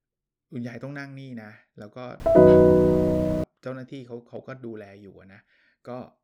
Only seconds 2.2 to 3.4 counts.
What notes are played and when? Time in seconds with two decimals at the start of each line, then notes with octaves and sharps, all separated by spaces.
2.26 E5
2.35 F#2 D#3 F#3 B3 B4 D#5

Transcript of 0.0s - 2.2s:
คุณยายต้องนั่งนี่นะ แล้วก็